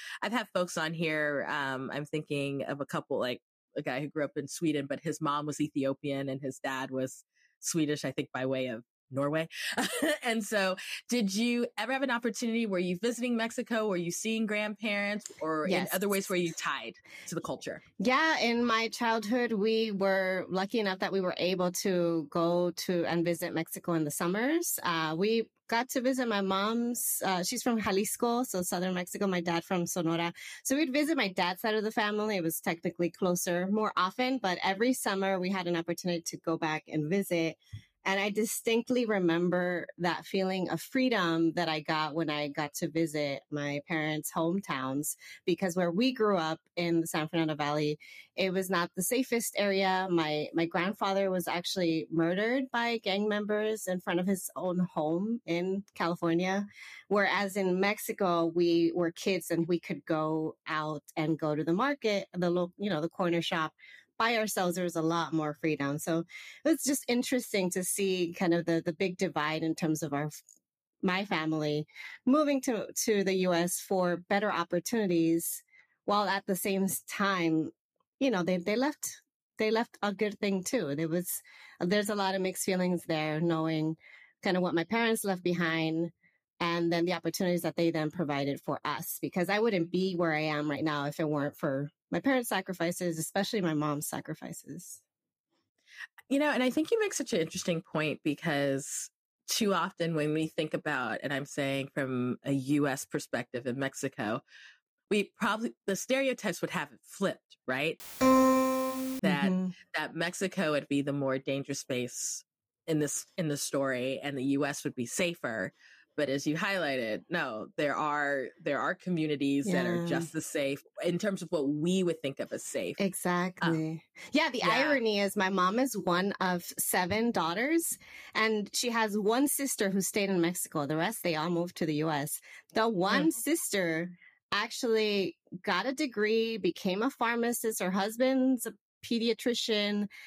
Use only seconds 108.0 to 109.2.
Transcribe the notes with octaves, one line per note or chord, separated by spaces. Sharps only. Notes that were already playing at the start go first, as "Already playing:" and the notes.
C4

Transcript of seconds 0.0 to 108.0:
I've had folks on here. Um, I'm thinking of a couple, like a guy who grew up in Sweden, but his mom was Ethiopian and his dad was Swedish, I think by way of Norway. and so did you ever have an opportunity Were you visiting Mexico? Were you seeing grandparents or yes. in other ways where you tied to the culture? Yeah. In my childhood, we were lucky enough that we were able to go to and visit Mexico in the summers. Uh, we got to visit my mom's. Uh, she's from Jalisco, so southern Mexico. My dad from Sonora. So we'd visit my dad's side of the family. It was technically closer more often, but every summer we had an opportunity to go back and visit. And I distinctly remember that feeling of freedom that I got when I got to visit my parents' hometowns because where we grew up in the San Fernando Valley, it was not the safest area. My, my grandfather was actually murdered by gang members in front of his own home in California. Whereas in Mexico, we were kids and we could go out and go to the market, the local, you know, the corner shop by ourselves, there was a lot more freedom. So it's just interesting to see kind of the, the big divide in terms of our, my family moving to, to the US for better opportunities while at the same time, you know, they, they left they left a good thing too. There was, there's a lot of mixed feelings there, knowing kind of what my parents left behind and then the opportunities that they then provided for us because I wouldn't be where I am right now if it weren't for my parents' sacrifices, especially my mom's sacrifices. You know, and I think you make such an interesting point because too often when we think about, and I'm saying from a US perspective in Mexico, we probably the stereotypes would have it flipped, right?